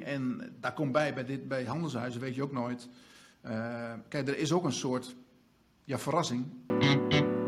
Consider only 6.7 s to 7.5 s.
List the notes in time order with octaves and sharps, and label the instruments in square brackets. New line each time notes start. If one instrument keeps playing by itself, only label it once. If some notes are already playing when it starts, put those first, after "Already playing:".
Already playing: [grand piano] A2 F#3 B3 D4
[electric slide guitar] C#3
[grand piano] A2 F#3 B3 D4 [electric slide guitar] D3